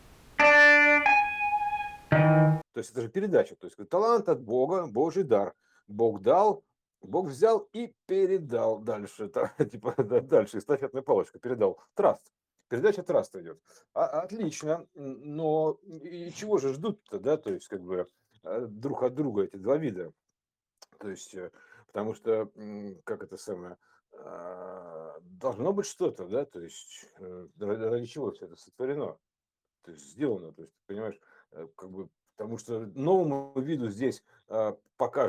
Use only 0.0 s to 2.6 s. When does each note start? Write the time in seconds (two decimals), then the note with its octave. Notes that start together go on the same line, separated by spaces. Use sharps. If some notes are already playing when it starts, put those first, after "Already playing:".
0.40 D4 D5
1.06 G#5
2.12 D#3 E3